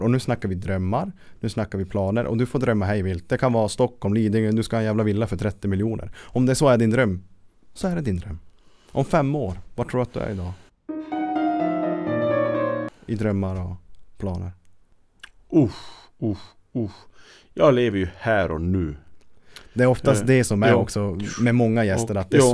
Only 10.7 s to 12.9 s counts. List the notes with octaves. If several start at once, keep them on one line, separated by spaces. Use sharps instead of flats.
D#4
D#4 F#5
D#4 F5
F3 E5
F3 D#5
A#2 D5
D5
D#4 C#5
C#5
D#4 C5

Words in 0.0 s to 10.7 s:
Och nu snackar vi drömmar, nu snackar vi planer och du får drömma hej vilt. Det kan vara Stockholm, Lidingö, du ska ha en jävla villa för 30 miljoner. Om det så är din dröm, så är det din dröm. Om fem år, var tror du att du är idag?